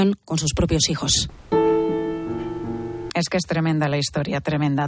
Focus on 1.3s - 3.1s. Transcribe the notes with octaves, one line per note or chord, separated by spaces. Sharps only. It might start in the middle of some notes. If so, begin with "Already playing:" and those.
E3 A4
E3
A#2
A#2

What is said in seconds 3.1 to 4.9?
Es que es tremenda la historia, tremenda.